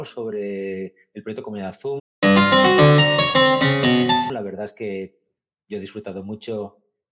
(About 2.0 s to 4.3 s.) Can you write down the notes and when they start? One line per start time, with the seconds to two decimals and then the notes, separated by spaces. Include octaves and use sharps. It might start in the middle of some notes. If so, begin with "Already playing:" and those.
2.23 G2
2.36 F4
2.52 C4
2.64 F#4
2.78 D3
2.98 A#5
3.19 C#5
3.35 C4
3.61 C#3
3.83 B2
4.09 A5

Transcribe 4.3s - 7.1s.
La verdad es que yo he disfrutado mucho